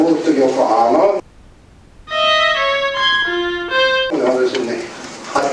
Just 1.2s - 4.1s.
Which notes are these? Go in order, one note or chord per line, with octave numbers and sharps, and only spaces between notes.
D#5 E5
C#5
C6 G#6
F4
C5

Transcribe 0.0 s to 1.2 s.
moved to Yokohama,